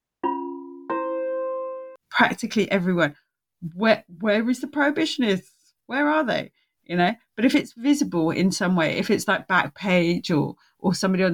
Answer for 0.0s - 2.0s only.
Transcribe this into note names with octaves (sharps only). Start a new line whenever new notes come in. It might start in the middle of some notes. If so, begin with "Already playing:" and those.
C#4 F4 B5
E4 C5